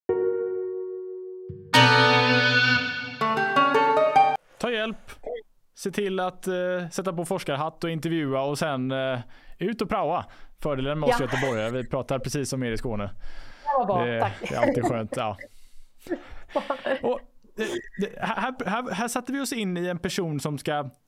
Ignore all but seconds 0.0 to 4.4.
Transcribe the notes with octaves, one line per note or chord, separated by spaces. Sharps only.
F#4 A#4
B2 B3 C4 A4 D5 A#5 G6
A3
G4
C#4
A4
D#5
G5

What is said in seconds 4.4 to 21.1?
Ta hjälp. Se till att uh, sätta på forskarhatt och intervjua och sen uh, ut och praoa. Fördelen med oss ja. göteborgare, vi pratar precis som er i Skåne. Ja, bra, det, tack. det är alltid skönt. Ja. Och, det, här, här, här satte vi oss in i en person som ska